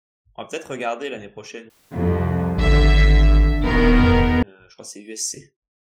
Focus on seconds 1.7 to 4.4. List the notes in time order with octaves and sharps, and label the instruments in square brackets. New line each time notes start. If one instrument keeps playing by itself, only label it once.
[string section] C2 F2
[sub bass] G#1 [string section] D3 E5
[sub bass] D#1 [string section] D#3 B3 A#4
[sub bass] E2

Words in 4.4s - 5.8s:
Euh, je crois que c'est USC,